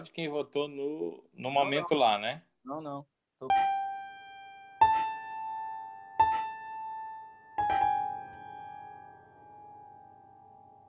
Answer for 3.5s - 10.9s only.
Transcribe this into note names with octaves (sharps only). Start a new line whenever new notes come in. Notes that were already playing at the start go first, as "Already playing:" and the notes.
Already playing: G5
A5
A5
G#5
G5
G#5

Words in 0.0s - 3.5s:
de quem votou no, no momento não, lá, né? Não, não. Tô